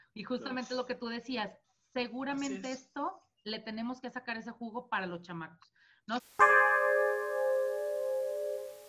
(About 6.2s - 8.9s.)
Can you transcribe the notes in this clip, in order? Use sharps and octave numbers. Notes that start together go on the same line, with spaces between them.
G#4 C5 D5 G#5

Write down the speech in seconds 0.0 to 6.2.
Y justamente lo que tú decías, seguramente esto le tenemos que sacar ese jugo para los chamacos, ¿no?